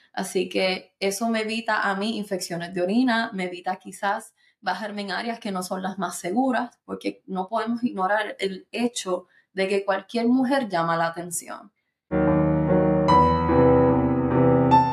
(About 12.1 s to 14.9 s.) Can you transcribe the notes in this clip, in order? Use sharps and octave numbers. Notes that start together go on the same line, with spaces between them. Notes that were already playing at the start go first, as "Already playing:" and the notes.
Already playing: D#2 D#3 F#3
D#2
D#3 F#3
E2 B5
C3 E3
E2
C3 E3
A5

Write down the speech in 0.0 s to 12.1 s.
Así que eso me evita a mí infecciones de orina, me evita quizás bajarme en áreas que no son las más seguras, porque no podemos ignorar el hecho de que cualquier mujer llama la atención.